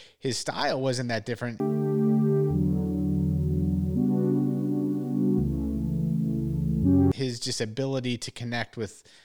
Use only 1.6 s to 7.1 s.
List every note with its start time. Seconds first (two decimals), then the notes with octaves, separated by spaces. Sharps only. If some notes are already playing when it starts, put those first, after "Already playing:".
Already playing: D3 A3 G4
2.49 E2 D3 F#3
3.93 C#3 G3 B3 D4 F#4
5.37 C#2 C#3 E3 A3
6.81 F#2 C#3 F#3 C#4 G4